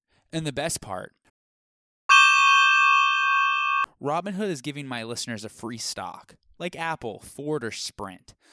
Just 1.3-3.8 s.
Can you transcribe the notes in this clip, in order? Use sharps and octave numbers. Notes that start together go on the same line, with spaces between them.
C#6 D6 G6 D#7 E7 G7